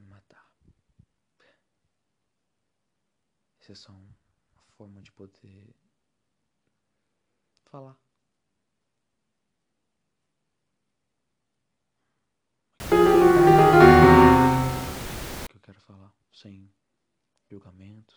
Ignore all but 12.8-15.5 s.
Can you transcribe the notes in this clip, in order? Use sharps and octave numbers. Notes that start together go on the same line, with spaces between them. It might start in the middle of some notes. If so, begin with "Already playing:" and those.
F3 G#4
G4
F3
F#4
D#3
G4
D#3 G#4
F4
E2 F#4
C3